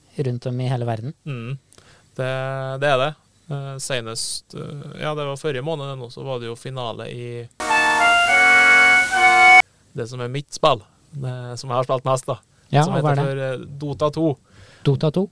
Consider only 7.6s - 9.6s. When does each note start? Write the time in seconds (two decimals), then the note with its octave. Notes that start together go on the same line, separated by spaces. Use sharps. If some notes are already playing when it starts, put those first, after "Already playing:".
Already playing: A#3 D#4 F#4
7.70 A5
7.98 F5
8.26 A#3 C#4 F#4 F#5
9.12 A#3 F4 F#5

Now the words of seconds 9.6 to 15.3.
det som er mitt spill, det, som jeg har spilt mest, da. Ja, som heter for Dota 2. Dota 2?